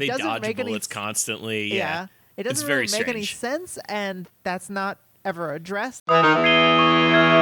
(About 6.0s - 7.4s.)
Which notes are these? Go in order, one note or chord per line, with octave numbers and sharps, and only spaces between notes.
E3 D#6
D#3
E2 E3
G#6 C7 D#7 G7
C#6
F6 G#6